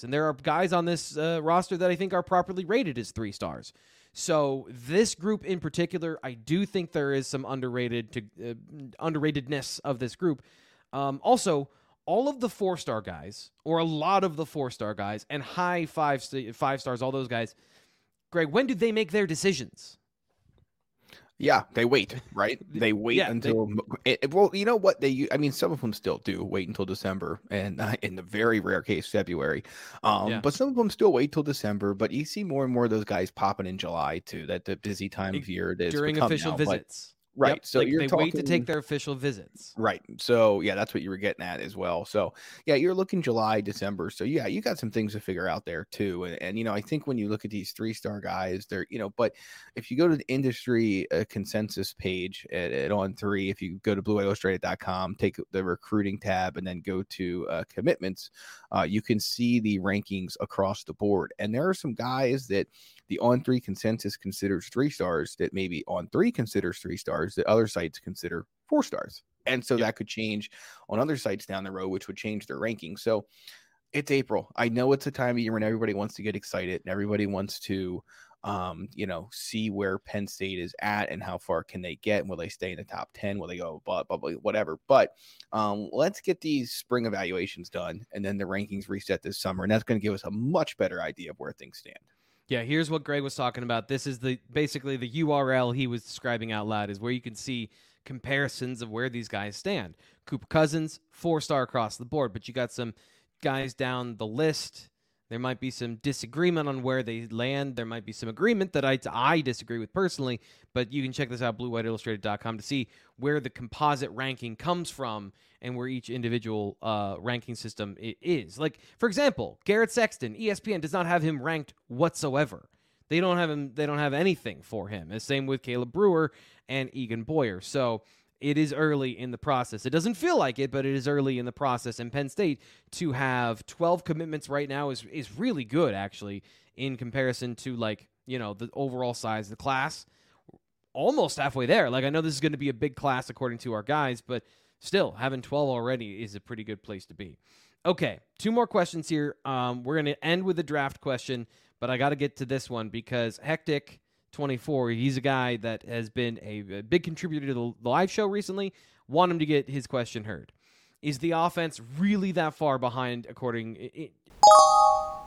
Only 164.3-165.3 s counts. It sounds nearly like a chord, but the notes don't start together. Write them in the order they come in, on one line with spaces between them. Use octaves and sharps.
G#5 D#5 D#6 C#6 G5